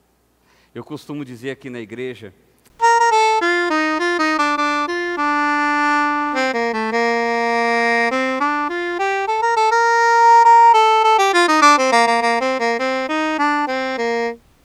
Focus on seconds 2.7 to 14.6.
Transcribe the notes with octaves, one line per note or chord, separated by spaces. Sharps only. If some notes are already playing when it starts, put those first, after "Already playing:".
A#4
A#4
A4
F4
D#4
F4
D#4
D4
D4
F4
D4
C4
A#3
A3
A#3
C4
D4
F4
G4
A4
A#4
A4
A#4
A#4
A4
A4
G4
F4
D#4
D4
C4
A#3
A#3
A#3
C4
A#3
C4
D#4
D4
C4
A#3